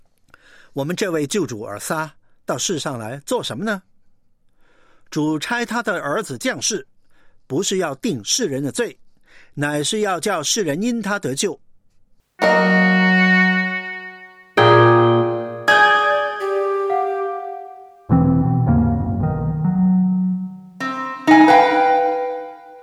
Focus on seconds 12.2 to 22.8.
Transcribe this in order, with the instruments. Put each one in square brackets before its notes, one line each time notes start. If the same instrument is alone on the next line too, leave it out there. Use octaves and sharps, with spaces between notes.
[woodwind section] F#3 [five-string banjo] A#3 A#4 D#5 [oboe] F#4
[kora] A#2 G#4 G5
[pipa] G#4 [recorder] D5 [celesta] G#5 [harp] G6 G#6
[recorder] G4
[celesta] F5 F#5
[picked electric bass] E1 B2 E3 C4
B2
D#2 G#2 C#3 A#3
F#1
B1 D#3
F#3
[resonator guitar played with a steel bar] C4
D#4 G#5
B4 F5 G5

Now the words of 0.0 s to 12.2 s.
我们这位救主尔撒到世上来做什么呢？主差他的儿子降世，不是要定世人的罪，乃是要叫世人因他得救。